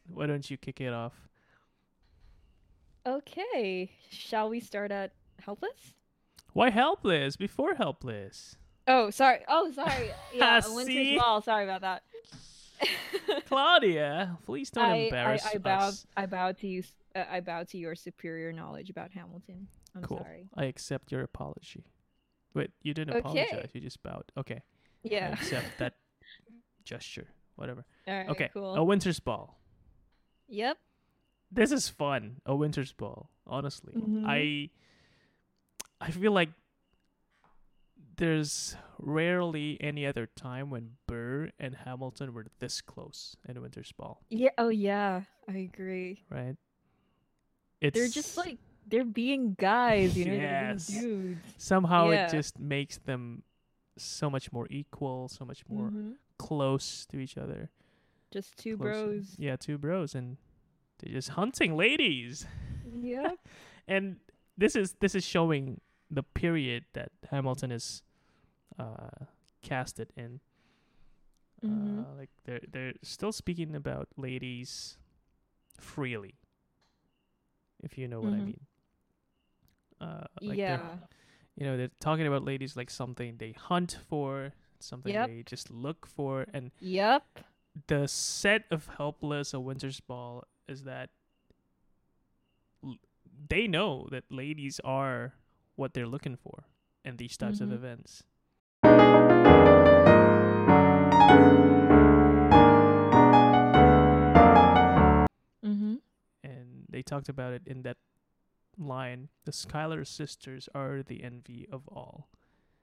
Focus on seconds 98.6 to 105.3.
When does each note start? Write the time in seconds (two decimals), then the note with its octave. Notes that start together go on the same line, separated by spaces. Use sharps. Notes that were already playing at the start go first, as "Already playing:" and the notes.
98.83 B2 G#3 B3 D4 D#4
98.99 G#4
99.14 D#4
99.29 F4
99.44 F2 D#3 G#3 B3 D4 G#4
99.66 D5
99.86 D5
100.06 G#2 F3 A#3 D#5
100.67 F#2 D3 F#3 D4
101.12 A#5
101.20 G#5
101.28 F#2 D3 G#3 B3 F#5
101.90 D2 D3 G#3
102.51 G#2 D#3 A#3 D4 G#5
103.12 B2 G#3 D4 A#5
103.33 G#5
103.53 F#5
103.74 D2 D3 G#3 B3 F#5
104.35 F2 D3 F#3 A#3 D4 F5
104.56 G#5
104.76 F#5
104.96 D2 D3 F#3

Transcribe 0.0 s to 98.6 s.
Why don't you kick it off? Okay. Shall we start at Helpless? Why helpless before helpless? Oh, sorry. Oh, sorry. Yeah? Winter's Ball. Sorry about that. Claudia, please don't I, embarrass I, I bowed. us. I bowed to you. Uh, I bow to your superior knowledge about Hamilton. I'm Cool. sorry. I accept your apology. Wait, you didn't Okay. apologize. You just bowed. Okay. I Yeah. accept that gesture. Whatever. All right. okay. Cool. A winter's ball. Yep. This is fun. A winter's ball. Honestly, Mhm. I I feel like there's rarely any other time when Burr and Hamilton were this close in a winter's ball, Yeah. Oh, yeah. I agree. right? It's They're just like they're being guys, you know. Yes. Being dudes. somehow Yeah. it just makes them so much more equal, so much more Mhm. close to each other. Just two closer. bros. Yeah, two bros, and they're just hunting ladies. Yeah. And this is this is showing the period that Hamilton is uh, casted in. Uh, Mhm. like they're they're still speaking about ladies freely, if you know what I Mhm. mean. Uh, like yeah. you know they're talking about ladies like something they hunt for, something Yep. they just look for, and Yep. the set of helpless a winter's ball is that l- they know that ladies are what they're looking for in these types of Mhm. events